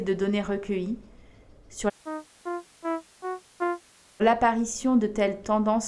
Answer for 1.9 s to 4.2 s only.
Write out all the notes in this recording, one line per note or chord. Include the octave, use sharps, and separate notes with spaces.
D#4
F4
E4
F#4
F4